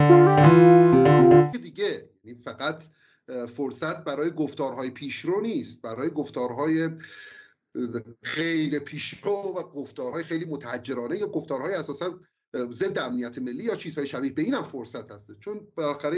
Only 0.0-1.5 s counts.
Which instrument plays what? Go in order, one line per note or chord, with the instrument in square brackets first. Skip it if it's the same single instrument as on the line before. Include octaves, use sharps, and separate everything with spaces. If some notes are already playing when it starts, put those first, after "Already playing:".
Already playing: [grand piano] D3
[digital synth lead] F4
G4
[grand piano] D3
[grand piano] E3 [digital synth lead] F4
[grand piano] C3
D3
C3
D3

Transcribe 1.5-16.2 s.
دیگه یعنی فقط فرصت برای گفتارهای پیشرو نیست. برای گفتارهای خیلی پیشرو و گفتارهای خیلی متحجرانه یا گفتارهای اساسا ضد امنیت ملی یا چیزهای شبیه به این هم فرصت هست چون بالاخره